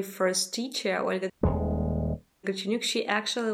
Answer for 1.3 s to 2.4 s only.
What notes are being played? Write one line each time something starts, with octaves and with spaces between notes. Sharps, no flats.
D#1 G#1 D#2 G#3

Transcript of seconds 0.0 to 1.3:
first teacher, Olga